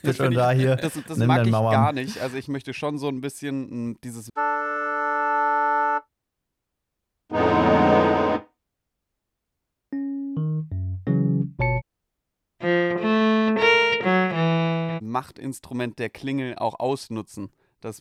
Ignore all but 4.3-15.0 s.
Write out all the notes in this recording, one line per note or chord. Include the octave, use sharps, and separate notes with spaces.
D4 A4
F2 A2 D3 G#3 B3 D#4
C#4
D#3
F#2
C#3 E3 F#3 C#4
G1 B2 C#5 A5 C#7
F3
A3
A#4
F#3
E3